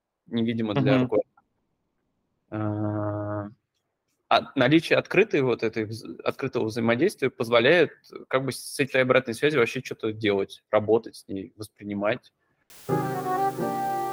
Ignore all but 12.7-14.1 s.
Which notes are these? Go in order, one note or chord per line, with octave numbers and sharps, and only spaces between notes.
C3 D#3 F#3 G#4
G4
F#4
F#4
G4
F3 A#3 D4 G4